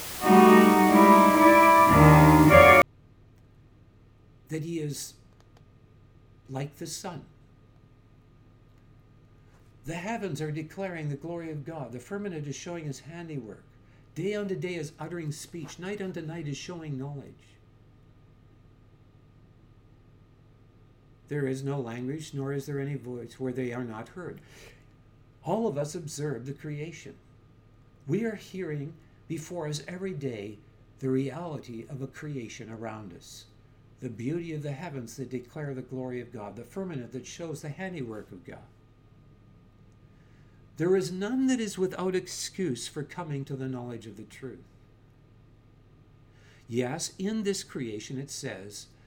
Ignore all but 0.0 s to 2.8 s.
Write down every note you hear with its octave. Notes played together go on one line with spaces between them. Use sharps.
G3 A3 D#4 F#4
G3 G#3 D#4 E4
E4 D5
D#2 D#3 D4
F2 D#4 F#4 C#5 D5 F5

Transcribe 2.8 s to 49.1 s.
that he is like the sun the heavens are declaring the glory of God. The firmament is showing his handiwork. Day unto day is uttering speech. Night unto night is showing knowledge. There is no language, nor is there any voice where they are not heard. All of us observe the creation. We are hearing before us every day the reality of a creation around us. The beauty of the heavens that declare the glory of God, the firmament that shows the handiwork of God. There is none that is without excuse for coming to the knowledge of the truth. Yes, in this creation, it says